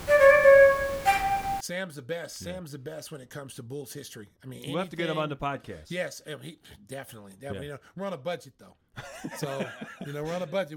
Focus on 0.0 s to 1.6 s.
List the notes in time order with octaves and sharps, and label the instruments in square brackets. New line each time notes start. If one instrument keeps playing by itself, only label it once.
[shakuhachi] D5
C#5
D5
C#5
G5